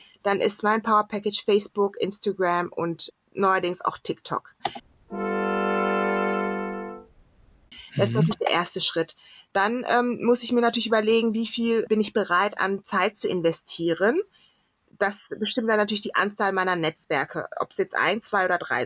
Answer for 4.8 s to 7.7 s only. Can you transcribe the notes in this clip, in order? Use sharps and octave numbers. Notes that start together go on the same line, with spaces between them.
G3 B3 F4 A4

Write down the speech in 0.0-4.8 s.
dann ist mein Power Package Facebook, Instagram und neuerdings auch TikTok.